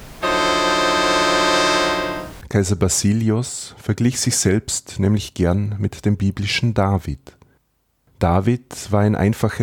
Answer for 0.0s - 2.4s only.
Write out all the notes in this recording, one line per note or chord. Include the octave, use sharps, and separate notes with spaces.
D3 F3 F#3 D#4 E4 C5